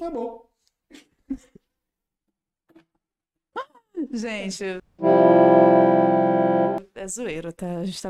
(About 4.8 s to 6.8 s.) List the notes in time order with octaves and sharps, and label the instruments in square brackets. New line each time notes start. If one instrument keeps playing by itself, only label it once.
[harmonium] C3 F3 G3 E4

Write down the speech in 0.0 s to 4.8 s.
Tá bom. Gente,